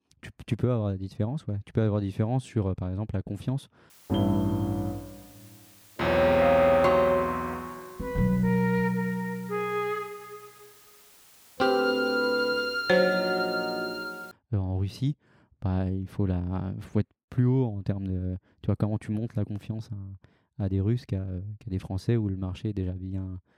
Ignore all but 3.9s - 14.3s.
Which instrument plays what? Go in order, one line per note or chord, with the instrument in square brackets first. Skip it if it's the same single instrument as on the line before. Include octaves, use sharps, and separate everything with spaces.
[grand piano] A1 G2 E4 G7
[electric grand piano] B1 E2 [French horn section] G#2 C3 C#5 [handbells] F4
[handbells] F5 D#6
[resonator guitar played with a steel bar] F#3 [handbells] C6
[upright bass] C4 [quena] B4
[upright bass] B2 F#3
[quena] A#4
A#4
G#4
[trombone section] D2 B4 [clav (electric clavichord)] C4 G4 [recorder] F6
[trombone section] A#1 D#4 F#4 [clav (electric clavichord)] F#3 [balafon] C5